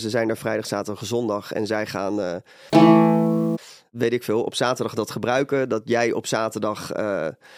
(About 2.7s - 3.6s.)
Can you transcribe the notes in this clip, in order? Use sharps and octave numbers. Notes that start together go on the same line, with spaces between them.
E3 A3